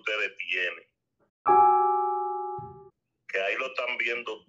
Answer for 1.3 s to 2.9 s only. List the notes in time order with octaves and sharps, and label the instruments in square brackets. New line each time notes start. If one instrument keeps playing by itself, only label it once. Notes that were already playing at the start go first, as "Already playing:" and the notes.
[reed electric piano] F#4 G4 G#5 D6 E6